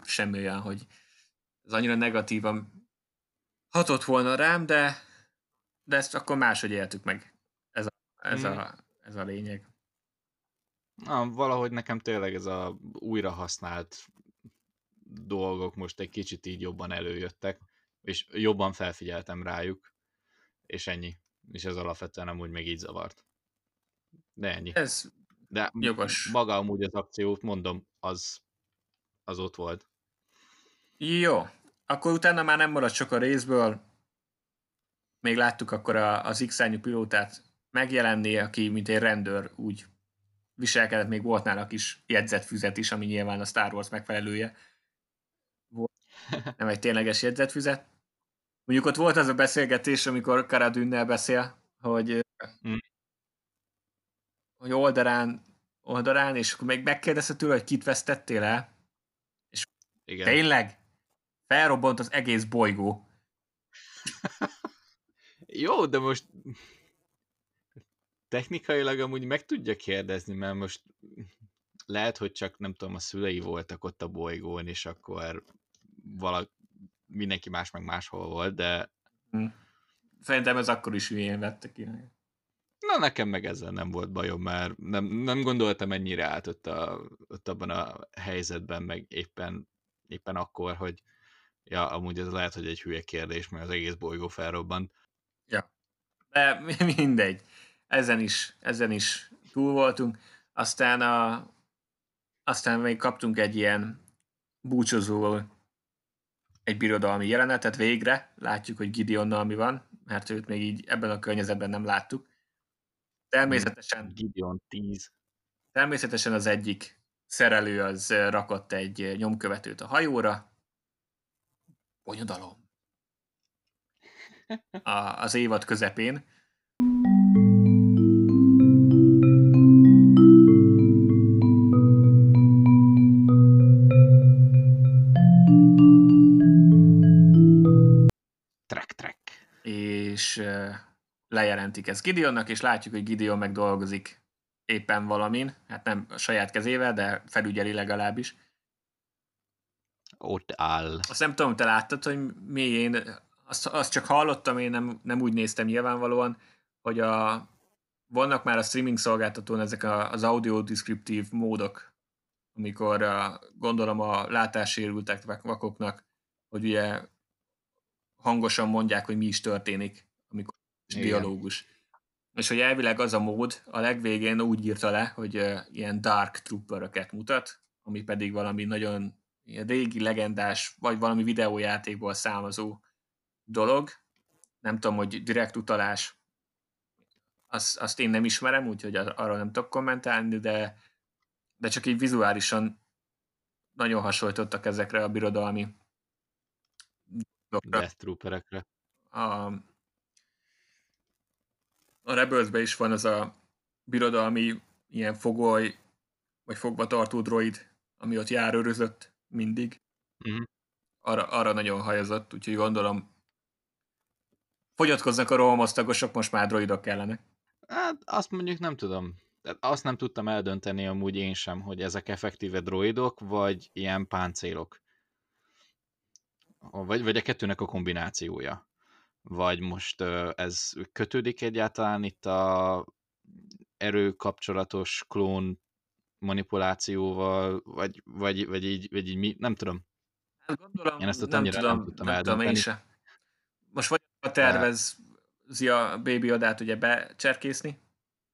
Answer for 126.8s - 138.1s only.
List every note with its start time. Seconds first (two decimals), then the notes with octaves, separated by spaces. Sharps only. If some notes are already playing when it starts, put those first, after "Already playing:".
Already playing: B3
127.05 G3
127.35 A2
127.66 B3
127.97 E4
128.29 C4
128.60 C3
128.91 E4
129.22 C3
129.54 C4
129.85 G3
130.17 E4
130.47 A2
130.79 B3
131.09 A2
131.42 B3
131.73 B2
132.04 B2
132.35 B3
132.66 B3
132.97 B3
133.28 B2
133.60 C3
133.91 C3
134.22 C3
134.54 C3
134.85 C3
135.16 F3
135.47 D4
135.78 D4
136.10 D4
136.40 E3
136.72 A2
137.03 E3
137.34 E4
137.65 B2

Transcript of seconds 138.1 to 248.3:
Trek, trek. És lejelentik ezt Gideonnak, és látjuk, hogy Gideon meg dolgozik éppen valamin, hát nem a saját kezével, de felügyeli legalábbis. Ott áll. Azt nem tudom, te láttad, hogy mi én, azt, azt csak hallottam, én nem, nem úgy néztem nyilvánvalóan, hogy a, vannak már a streaming szolgáltatón ezek a, az audio descriptív módok, amikor a, gondolom a látássérültek vakoknak, hogy ugye hangosan mondják, hogy mi is történik, amikor Igen. dialógus. És hogy elvileg az a mód a legvégén úgy írta le, hogy uh, ilyen dark trooperöket mutat, ami pedig valami nagyon régi, legendás, vagy valami videójátékból származó dolog. Nem tudom, hogy direkt utalás, azt, azt én nem ismerem, úgyhogy arra nem tudok kommentálni, de, de csak így vizuálisan nagyon hasonlítottak ezekre a birodalmi Death Trooperekre. A, a rebels is van az a birodalmi ilyen fogoly, vagy fogva tartó droid, ami ott jár örözött mindig. Uh-huh. Arra, arra nagyon hajazott, úgyhogy gondolom fogyatkoznak a rohamosztagosok, most már droidok kellene. Hát azt mondjuk nem tudom. Azt nem tudtam eldönteni amúgy én sem, hogy ezek effektíve droidok, vagy ilyen páncélok. Vagy, vagy a kettőnek a kombinációja. Vagy most ez kötődik egyáltalán itt a erőkapcsolatos klón manipulációval, vagy, vagy, vagy, így, vagy így mi, nem tudom. Hát gondolom, én ezt nem, tudom, nem tudtam nem eldönteni. Tudom, én se. Most vagy a tervezi a Baby Adát ugye becserkészni,